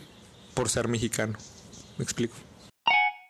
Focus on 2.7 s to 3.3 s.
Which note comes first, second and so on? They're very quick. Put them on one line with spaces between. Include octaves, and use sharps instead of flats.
A#5 F#5 G#5